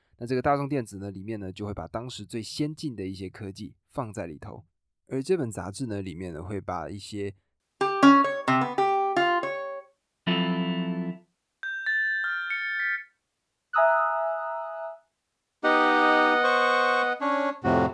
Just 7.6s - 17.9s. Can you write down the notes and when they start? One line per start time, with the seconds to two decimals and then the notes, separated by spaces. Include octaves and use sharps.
7.81 G4
8.03 C#4
8.24 C#5
8.48 C3
8.61 B3
8.78 G4
9.16 F4
9.43 C#5
10.27 F3 F#3 C4 E4 F4 A4
11.63 G6
11.86 A6
12.24 F6
12.50 C#7
12.79 B6
13.73 E5 G#5 A#5 D#6 E6 F#6
15.64 B3 D#4 G4 D#5 F#5
16.44 C5 C#6
17.21 C#4 D4 C#5
17.64 F2 A2 C3 F#4